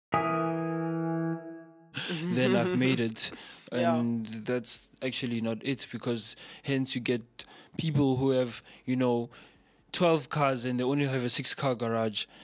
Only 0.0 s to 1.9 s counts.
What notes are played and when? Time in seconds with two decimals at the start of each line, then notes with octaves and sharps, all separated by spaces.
0.14 E3 A#4 E5 G#5 D#6